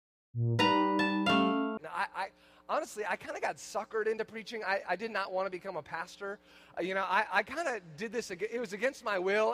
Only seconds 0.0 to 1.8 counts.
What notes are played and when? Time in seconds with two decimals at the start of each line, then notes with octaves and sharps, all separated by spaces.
0.34 A#2
0.59 G3 D#4 B4 A#5
0.99 A5
1.26 A3 C#4 F5